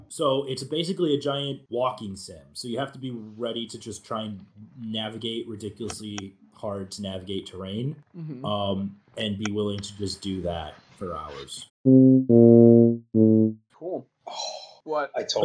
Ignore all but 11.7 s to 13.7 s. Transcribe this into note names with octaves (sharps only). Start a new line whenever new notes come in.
C3
A#2
A2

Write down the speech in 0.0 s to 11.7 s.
So it's basically a giant walking sim. So you have to be ready to just try and navigate ridiculously hard to navigate terrain, Mm-hmm. um, and be willing to just do that for hours.